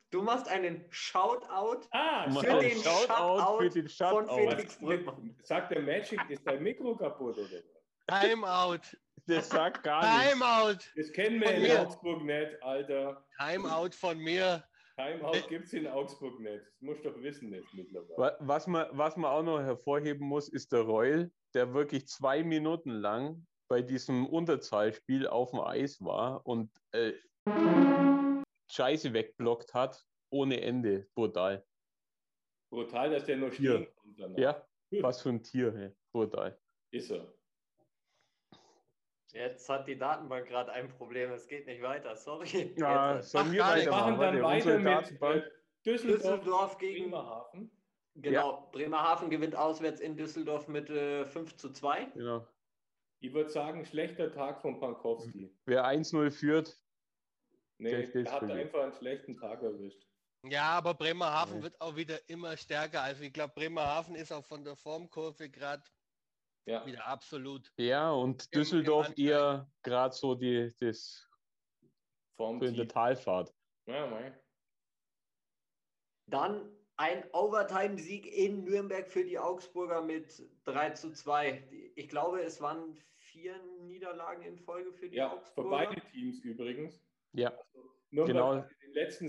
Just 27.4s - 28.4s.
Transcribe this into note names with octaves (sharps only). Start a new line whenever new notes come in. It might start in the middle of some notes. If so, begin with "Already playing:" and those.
G#3
E4
F3
C#4